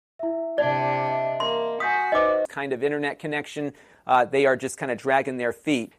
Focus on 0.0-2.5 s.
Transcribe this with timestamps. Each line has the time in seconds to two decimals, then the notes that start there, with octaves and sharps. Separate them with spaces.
0.19 E4 E5
0.58 C3 D4 D5
1.07 D#5 E5
1.40 A#3 C6
1.80 F#4 G#5 D#6 G6 B6
2.12 D#4 B4 C5 D#5 D6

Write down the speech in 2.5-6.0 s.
kind of internet connection, uh, they are just kind of dragging their feet.